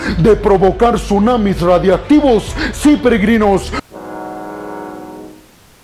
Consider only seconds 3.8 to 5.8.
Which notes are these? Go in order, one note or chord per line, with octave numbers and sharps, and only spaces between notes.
E2 G#2 B2 F#3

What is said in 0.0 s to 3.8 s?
de provocar tsunamis radiactivos. Sí, peregrinos,